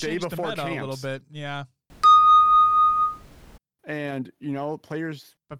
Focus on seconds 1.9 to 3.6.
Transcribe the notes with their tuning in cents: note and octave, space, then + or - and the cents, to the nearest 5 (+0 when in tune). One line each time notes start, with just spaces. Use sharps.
D#6 -10